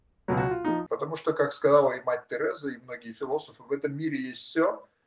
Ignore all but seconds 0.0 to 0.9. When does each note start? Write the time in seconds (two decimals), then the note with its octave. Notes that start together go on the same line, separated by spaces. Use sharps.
0.28 C#2 B2 F#3
0.37 F#4
0.51 F4
0.65 F3 D#4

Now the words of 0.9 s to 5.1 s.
Потому что, как сказала и мать Тереза, и многие философы, в этом мире есть все,